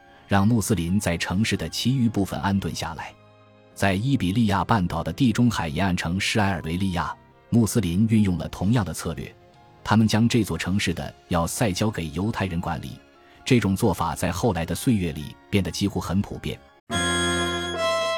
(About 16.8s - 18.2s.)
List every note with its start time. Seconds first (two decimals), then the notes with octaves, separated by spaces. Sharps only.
16.91 F2 F4 G#6
17.76 E5 C6